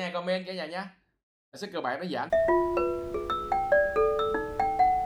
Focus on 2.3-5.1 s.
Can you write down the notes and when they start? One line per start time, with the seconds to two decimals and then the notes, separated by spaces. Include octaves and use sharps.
2.33 E5
2.48 F4
2.77 B4
3.14 G#4
3.30 E6
3.52 G5
3.72 D5
3.96 A4
4.19 E6
4.34 D#4
4.60 G5
4.79 F#5